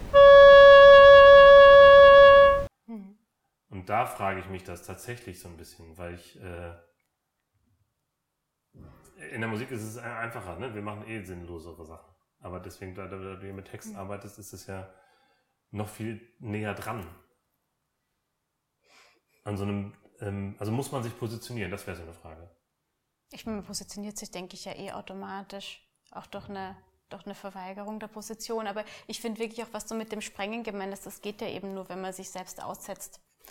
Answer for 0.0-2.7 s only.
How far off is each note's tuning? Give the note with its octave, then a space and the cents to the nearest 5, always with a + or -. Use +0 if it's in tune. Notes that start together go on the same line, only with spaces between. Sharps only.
C#5 +15